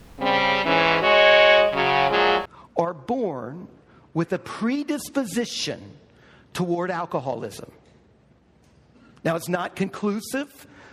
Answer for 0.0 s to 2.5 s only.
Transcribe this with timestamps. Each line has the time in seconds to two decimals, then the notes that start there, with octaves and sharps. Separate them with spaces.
0.19 C#3 G3 C4
0.64 G#2 E3 C#4
1.01 G#3 F#4 C#5 D#5
1.73 C#3 F#3
2.10 A#2 F3 F#3 G#3 F4 G#4